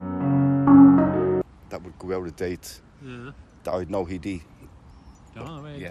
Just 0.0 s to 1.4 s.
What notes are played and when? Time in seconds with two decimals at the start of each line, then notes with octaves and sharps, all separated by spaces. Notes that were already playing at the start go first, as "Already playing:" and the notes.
Already playing: F#2 B3
0.20 C#3
0.67 F#2 C#4
0.98 D#4
1.14 F#3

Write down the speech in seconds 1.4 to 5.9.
that would go out of date, Yeah. that I'd know he'd eat. No, I mean, Yeah.